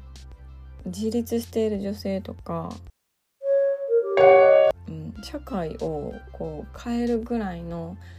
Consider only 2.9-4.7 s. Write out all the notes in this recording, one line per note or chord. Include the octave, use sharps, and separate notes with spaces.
C#5
A#4
G4
C#5 F#5
D#5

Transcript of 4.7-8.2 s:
うん、社会をこう変えるぐらいの